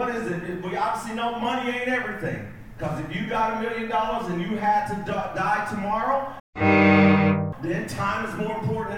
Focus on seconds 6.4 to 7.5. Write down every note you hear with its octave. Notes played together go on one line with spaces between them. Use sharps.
G2 D#3 G3